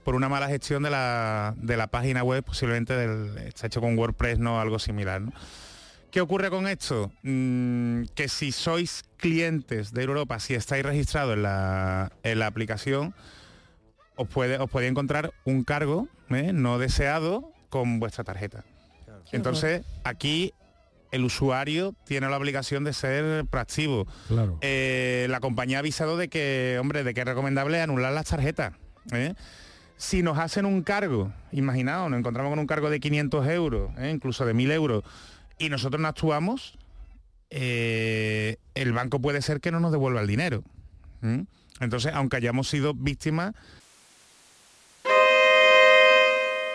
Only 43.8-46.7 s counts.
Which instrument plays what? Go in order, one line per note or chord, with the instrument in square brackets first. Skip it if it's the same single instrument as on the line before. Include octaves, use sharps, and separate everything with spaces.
[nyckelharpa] C5 D#5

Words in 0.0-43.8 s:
por una mala gestión de la, de la página web, posiblemente del, está hecho con WordPress, no algo similar. ¿no? ¿Qué ocurre con esto? Mm, que si sois clientes de Europa, si estáis registrados en la, en la aplicación, os puede, os puede encontrar un cargo ¿eh? no deseado con vuestra tarjeta. Entonces, aquí el usuario tiene la obligación de ser proactivo. Claro. Eh, la compañía ha avisado de que, hombre, de que es recomendable anular las tarjetas. ¿eh? Si nos hacen un cargo, imaginaos, nos encontramos con un cargo de 500 euros, ¿eh? incluso de 1000 euros, y nosotros no actuamos, eh, el banco puede ser que no nos devuelva el dinero. Entonces, aunque hayamos sido víctimas